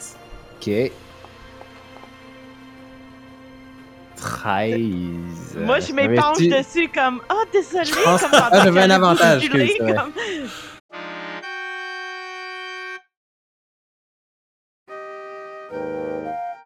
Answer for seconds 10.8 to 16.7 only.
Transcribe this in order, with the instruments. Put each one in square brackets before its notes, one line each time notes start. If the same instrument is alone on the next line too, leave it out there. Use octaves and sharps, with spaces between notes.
[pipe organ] F3 G#3 D4 D#4
F#4 G5 G6
[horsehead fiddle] G4 D#5
[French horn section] D#2 G#2 [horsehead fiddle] A#4 G5 [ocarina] B4
[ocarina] F5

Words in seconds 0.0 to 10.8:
Ok. 13. Moi, je m'épanche dessus comme, oh, désolé. Je pense- comme Ah, j'avais un avantage, ouais. comme-